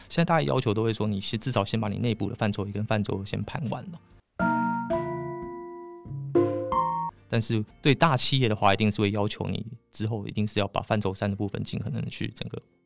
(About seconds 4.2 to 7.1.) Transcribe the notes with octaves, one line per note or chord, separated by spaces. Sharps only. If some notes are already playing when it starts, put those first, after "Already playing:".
C3 F#3 A#3 D#4 A#5 F6
E2 C#3 F4 E5 B5
C4
G#2 C#3
G#2 D4 F4 A#4 C5
E3 E4 A#5 C6 C#6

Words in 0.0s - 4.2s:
现在大家要求都会说，你是至少先把你内部的范畴一跟范畴先盘完了。